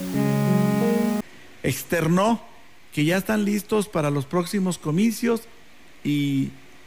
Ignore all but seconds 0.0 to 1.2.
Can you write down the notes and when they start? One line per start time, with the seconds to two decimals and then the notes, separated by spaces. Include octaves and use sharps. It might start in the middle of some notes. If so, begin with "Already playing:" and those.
Already playing: F#3 C#4
0.14 C#3 G#3
0.47 F#3
0.81 A#3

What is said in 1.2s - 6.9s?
Externó que ya están listos para los próximos comicios y